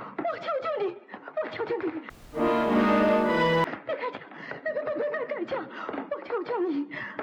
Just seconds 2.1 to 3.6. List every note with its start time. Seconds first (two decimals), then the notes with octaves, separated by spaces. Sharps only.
2.35 D#3 A#3 D4 E4 F4
2.67 G#3 A#3 D4 D#4 F#4
3.28 E3 B4 B5